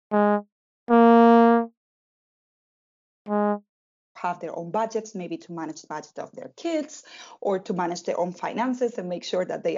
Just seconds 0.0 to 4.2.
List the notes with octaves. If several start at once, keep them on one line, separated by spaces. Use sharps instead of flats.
G#3
A#3
G#3